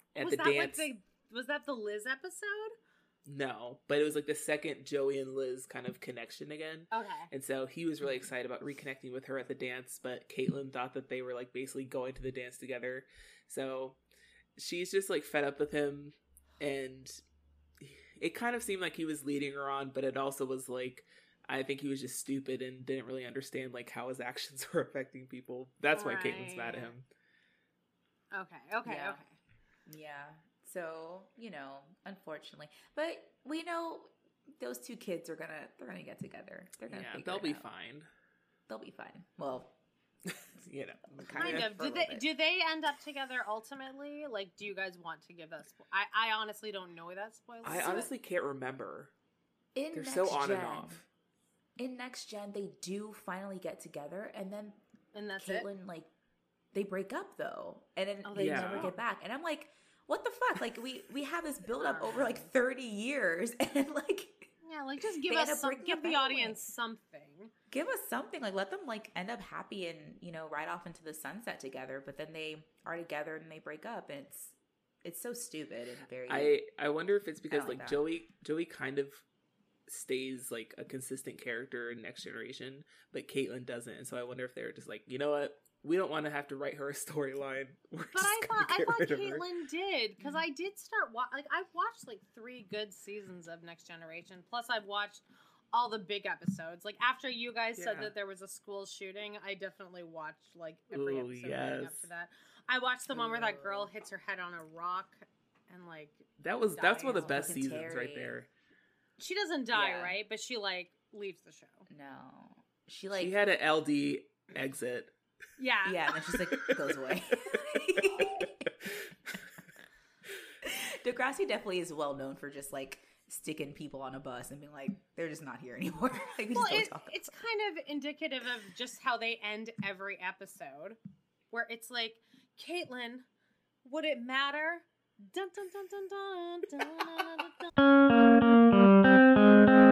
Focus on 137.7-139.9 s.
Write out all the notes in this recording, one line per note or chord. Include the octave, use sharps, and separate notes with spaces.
C#4
A#3
A#3
G3
C4
G#3
C4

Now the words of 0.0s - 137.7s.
at was the that dance- like the was that the Liz episode? No but it was like the second joey and liz kind of connection again Okay. And so he was really excited about reconnecting with her at the dance, but Caitlin thought that they were like basically going to the dance together. So she's just like fed up with him and it kind of seemed like he was leading her on, but it also was like I think he was just stupid and didn't really understand like how his actions were affecting people. That's why Caitlin's mad at him. Okay. Okay. Yeah. Okay. Yeah. So you know, unfortunately, but we know those two kids are gonna they're gonna get together. They're gonna Yeah, they'll it be out. fine. They'll be fine. Well, You know. Kind Yeah, of. Do they do they end up together ultimately? Like, do you guys want to give that? Spo- I I honestly don't know that spoiler. I honestly can't remember. in They're next so on gen, and off. In next gen, they do finally get together, and then and that's it. Caitlin like they break up though, and then Oh, they they never get back. And I'm like, what the fuck? Like we we have this build up over like 30 years, and like Yeah, like just give us up some, give the anyway. audience something. give us something like let them like end up happy and you know ride off into the sunset together but then they are together and they break up and it's it's so stupid and very I I wonder if it's because like like. Joey Joey kind of stays like a consistent character in Next Generation, but Caitlin doesn't, and so I wonder if they're just like, you know what, we don't want to have to write her a storyline. But I thought I thought rid of her." Caitlin did because I did start wa- like I've watched like three good seasons of Next Generation. Plus, I've watched all the big episodes. Like after you guys said that there was a school shooting, I definitely watched like every Ooh, episode leading up yes. to that. I watched the one where that girl hits her head on a rock and like That was that's one of the best Fucking seasons right there. she doesn't die, Yeah. right? But she like leaves the show. no she like she had an LD exit. Yeah, yeah and then she's like goes away Degrassi definitely is well known for just like sticking people on a bus and being like they're just not here anymore like we Well, just don't it, talk it's kind of indicative of just how they end every episode, where it's like, Caitlin, would it matter? Dun, dun, dun, dun, dun, dun, dun, dun, dun.